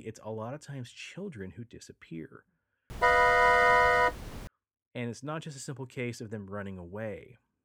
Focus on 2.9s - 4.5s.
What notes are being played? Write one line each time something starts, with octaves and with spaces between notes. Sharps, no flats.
B4 D#5 F5 B5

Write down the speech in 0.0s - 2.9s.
It's a lot of times children who disappear.